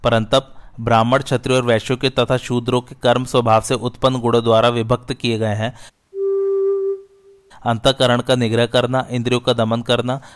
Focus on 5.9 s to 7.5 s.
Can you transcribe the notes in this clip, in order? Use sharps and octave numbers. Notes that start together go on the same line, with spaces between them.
G4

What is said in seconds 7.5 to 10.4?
अंतकरण का निग्रह करना, इंद्रियों का दमन करना,